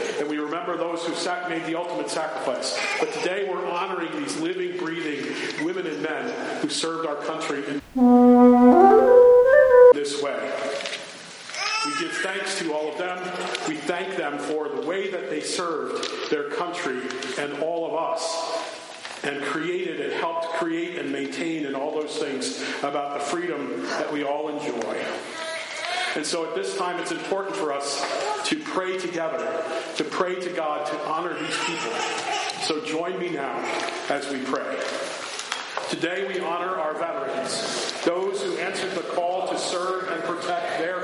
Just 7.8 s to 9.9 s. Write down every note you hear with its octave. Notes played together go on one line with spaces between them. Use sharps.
C4
B3
F4
G4
A4
C5
B4
C5
D5
C5
B4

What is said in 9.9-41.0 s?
this way. We give thanks to all of them. We thank them for the way that they served their country and all of us and created and helped create and maintain and all those things about the freedom that we all enjoy. And so at this time, it's important for us to pray together, to pray to God, to honor these people. So join me now as we pray. Today we honor our veterans, those who answered the call to serve and protect their